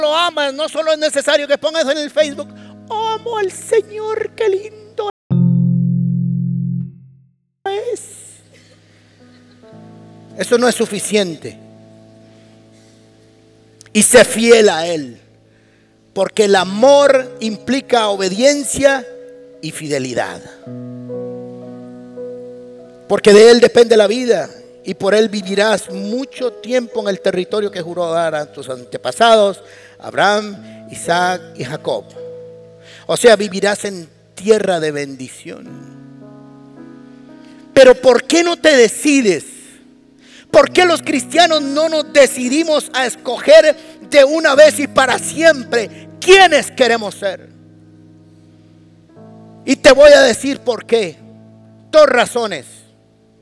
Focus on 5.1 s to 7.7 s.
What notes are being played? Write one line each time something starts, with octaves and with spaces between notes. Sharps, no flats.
C3 F3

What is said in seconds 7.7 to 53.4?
es. Eso no es suficiente. Y sé fiel a Él, porque el amor implica obediencia y fidelidad porque de Él depende la vida y por Él vivirás mucho tiempo en el territorio que juró dar a tus antepasados, Abraham, Isaac y Jacob. O sea, vivirás en tierra de bendición. Pero ¿por qué no te decides? ¿Por qué los cristianos no nos decidimos a escoger de una vez y para siempre quiénes queremos ser? Y te voy a decir por qué. Dos razones